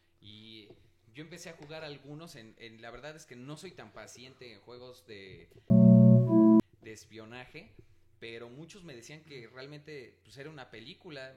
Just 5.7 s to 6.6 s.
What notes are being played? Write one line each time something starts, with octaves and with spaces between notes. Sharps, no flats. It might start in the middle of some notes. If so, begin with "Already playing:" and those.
Already playing: B2 F#3 A3
A3 E4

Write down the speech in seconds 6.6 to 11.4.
de espionaje. Pero muchos me decían que realmente pues, era una película.